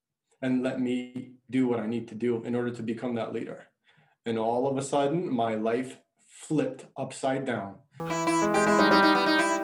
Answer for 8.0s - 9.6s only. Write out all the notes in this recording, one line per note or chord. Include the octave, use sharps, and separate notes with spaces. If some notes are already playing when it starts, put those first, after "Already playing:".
Already playing: E3
E4
E4
G#3
G#3 G4
G#3 E4
G3 D#4
G3 D#4
D#4
B3
D#4
E4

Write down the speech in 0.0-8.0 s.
and let me do what I need to do in order to become that leader. And all of a sudden, my life flipped upside down.